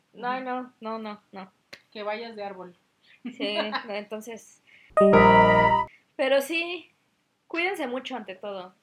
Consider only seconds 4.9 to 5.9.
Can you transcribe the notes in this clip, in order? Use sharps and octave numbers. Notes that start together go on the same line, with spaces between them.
G3 D#5
A#1 A#4 A#5 B5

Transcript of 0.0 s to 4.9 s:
No, no, no, no, no. Que vayas de árbol. Sí, entonces.